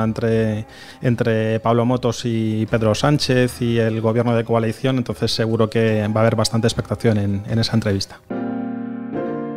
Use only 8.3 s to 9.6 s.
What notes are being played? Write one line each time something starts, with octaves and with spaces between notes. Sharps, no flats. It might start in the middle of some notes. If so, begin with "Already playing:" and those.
Already playing: A#2 G3 C4 F4
D3 A#3 D4 F4 C5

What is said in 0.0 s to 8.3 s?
entre, entre Pablo Motos y Pedro Sánchez y el gobierno de coalición, entonces seguro que va a haber bastante expectación en, en esa entrevista.